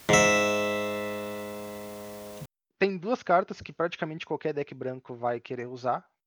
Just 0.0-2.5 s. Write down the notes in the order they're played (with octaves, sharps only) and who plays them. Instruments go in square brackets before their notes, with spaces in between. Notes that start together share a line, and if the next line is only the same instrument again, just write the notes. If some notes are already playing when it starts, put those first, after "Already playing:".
[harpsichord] G#2 E5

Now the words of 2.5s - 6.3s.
tem duas cartas que praticamente qualquer deck branco vai querer usar,